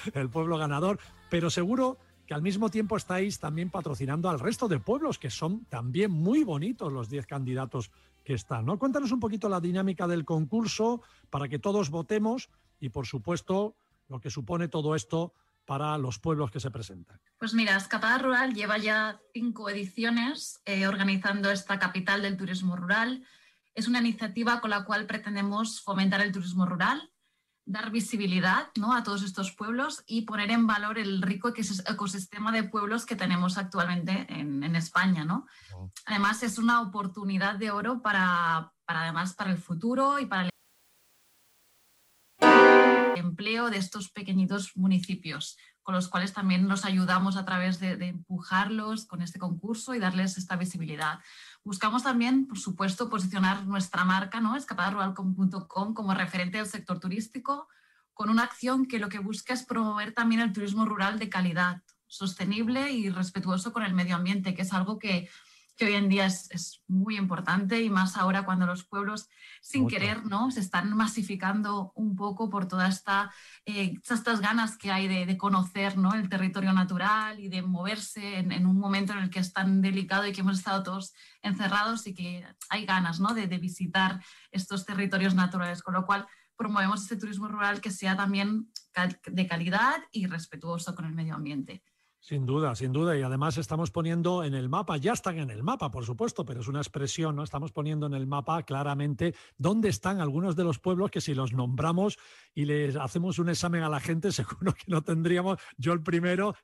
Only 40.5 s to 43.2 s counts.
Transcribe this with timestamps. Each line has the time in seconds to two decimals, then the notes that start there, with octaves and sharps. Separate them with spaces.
42.42 B3 C4 D#4 G4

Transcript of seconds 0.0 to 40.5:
el pueblo ganador, pero seguro que al mismo tiempo estáis también patrocinando al resto de pueblos, que son también muy bonitos los 10 candidatos que están. ¿no? Cuéntanos un poquito la dinámica del concurso para que todos votemos y, por supuesto, lo que supone todo esto para los pueblos que se presentan? Pues mira, Escapada Rural lleva ya cinco ediciones eh, organizando esta capital del turismo rural. Es una iniciativa con la cual pretendemos fomentar el turismo rural, dar visibilidad ¿no? a todos estos pueblos y poner en valor el rico ecosistema de pueblos que tenemos actualmente en, España. ¿no? Oh. Además, es una oportunidad de oro para, para, además, para el futuro y para el